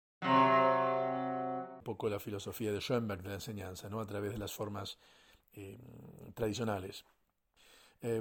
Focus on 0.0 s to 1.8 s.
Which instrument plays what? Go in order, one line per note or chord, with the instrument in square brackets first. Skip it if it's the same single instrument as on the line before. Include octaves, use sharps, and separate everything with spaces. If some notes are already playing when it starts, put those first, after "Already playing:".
[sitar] C3 F#3